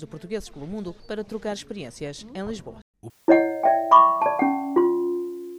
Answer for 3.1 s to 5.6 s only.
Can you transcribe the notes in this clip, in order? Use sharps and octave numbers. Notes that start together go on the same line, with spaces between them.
E4 C#5 D#5 F#5
D5 E5 G5
E5 B5 C#6 D6
D5 A5
C#4 F#5
F4 C6